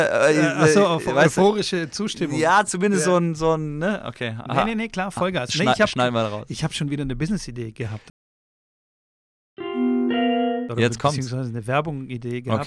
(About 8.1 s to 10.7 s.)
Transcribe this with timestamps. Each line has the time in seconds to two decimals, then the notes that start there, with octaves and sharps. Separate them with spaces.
9.58 F4 G4
9.73 B3
10.10 A#4 B4 F5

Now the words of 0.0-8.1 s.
Äh, äh, Achso, auf euphorische Zustimmung. Ja, zumindest ja. so ein, so ein, ne? Okay. Aha. Nee, nee, nee, klar, Vollgas. Schne nee, ich hab, schneiden wir raus. Ich habe schon wieder eine Business-Idee gehabt.